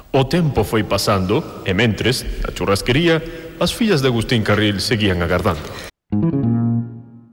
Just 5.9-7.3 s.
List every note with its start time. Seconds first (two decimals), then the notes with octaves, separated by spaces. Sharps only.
6.12 G#2
6.23 E3
6.33 C#3
6.43 A#2